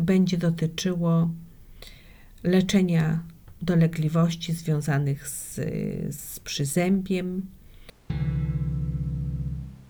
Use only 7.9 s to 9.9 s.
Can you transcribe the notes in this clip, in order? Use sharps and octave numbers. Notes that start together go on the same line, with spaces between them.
C2 D3 E3